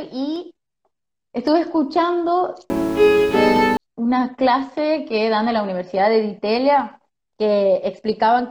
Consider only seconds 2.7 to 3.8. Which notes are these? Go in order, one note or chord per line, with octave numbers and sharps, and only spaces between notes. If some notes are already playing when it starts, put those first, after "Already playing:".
Already playing: A2 F#3 A3 C#4 E4
G#4
G3 B3 D#4 G#4 A4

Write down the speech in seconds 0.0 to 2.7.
Y estuve escuchando